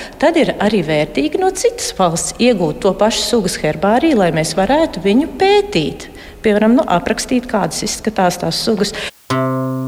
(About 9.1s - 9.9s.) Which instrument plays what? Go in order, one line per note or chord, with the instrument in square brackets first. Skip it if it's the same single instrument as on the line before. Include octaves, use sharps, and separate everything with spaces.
[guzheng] C3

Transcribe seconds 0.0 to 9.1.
tad ir arī vērtīgi no citas valsts iegūt to pašu sugas herbāriju, lai mēs varētu viņu pētīt. Piemēram, nu, aprakstīt, kādas izskatās tās sugas